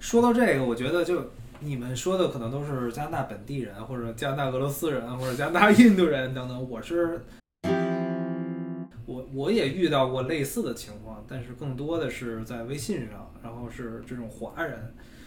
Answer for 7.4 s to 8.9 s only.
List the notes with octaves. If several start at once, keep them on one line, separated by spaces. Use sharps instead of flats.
E3 F3 C4 E4 G4